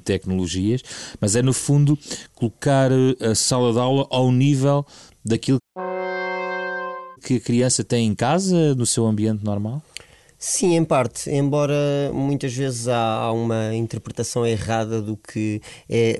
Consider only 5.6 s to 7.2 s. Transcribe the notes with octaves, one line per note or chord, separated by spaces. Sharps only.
F#3 C5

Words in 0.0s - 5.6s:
tecnologias, mas é no fundo colocar eh, a sala de aula ao nível daquilo